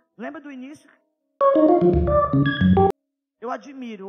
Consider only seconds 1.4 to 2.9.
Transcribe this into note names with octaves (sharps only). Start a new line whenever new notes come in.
C#5
D#4
F4
F3
D2
D5
C#3
G#6
F#2
G4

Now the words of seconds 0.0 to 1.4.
Lembra do início?